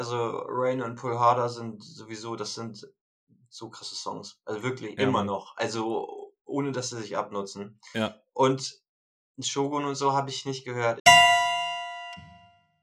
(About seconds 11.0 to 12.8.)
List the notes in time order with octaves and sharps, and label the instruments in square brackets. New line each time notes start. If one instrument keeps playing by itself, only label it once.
[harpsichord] F5 B5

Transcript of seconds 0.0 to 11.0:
Also Rain und Pull Harder sind sowieso, das sind so krasse Songs. Also wirklich Ja, immer noch. Also ohne dass sie sich abnutzen. Ja. Und Shogun und so habe ich nicht gehört.